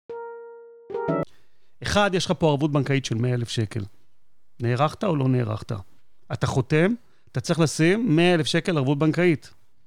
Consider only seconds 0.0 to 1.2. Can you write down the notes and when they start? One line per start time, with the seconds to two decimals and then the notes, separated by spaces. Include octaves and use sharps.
0.10 A#4
0.90 G4 G#4 A#4
1.08 D#3 E3 F#3 C#4 D4 E5